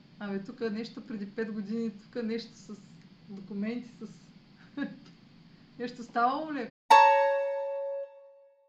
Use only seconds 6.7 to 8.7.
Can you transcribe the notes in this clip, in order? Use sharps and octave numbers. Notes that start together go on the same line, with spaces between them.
C#5 A5 A#5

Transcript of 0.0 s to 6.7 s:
абе тук нещо преди 5 години, тук нещо с документи, с... нещо ставало ли е?